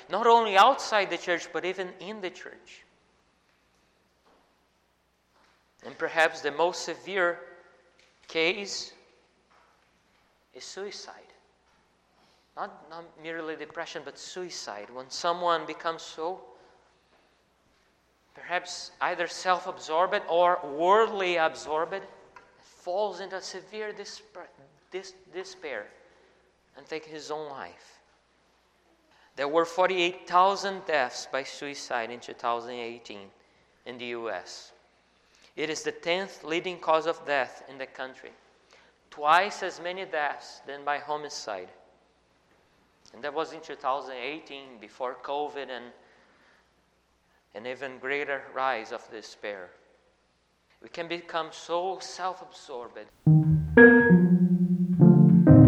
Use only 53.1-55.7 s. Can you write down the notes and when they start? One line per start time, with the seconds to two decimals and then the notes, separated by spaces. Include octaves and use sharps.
53.27 D#3
53.51 D#2
53.77 B3 A#4 G#6
54.10 F3 F#3
55.00 D3 F3 A3
55.47 D#2 A#2 D3 C4 D#4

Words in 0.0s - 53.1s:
not only outside the church, but even in the church. And perhaps the most severe case is suicide. Not, not merely depression, but suicide. When someone becomes so, perhaps either self absorbed or worldly absorbed, falls into severe despair, despair and takes his own life. There were 48,000 deaths by suicide in 2018 in the US. It is the 10th leading cause of death in the country, twice as many deaths than by homicide. And that was in 2018, before COVID and an even greater rise of despair. We can become so self absorbed,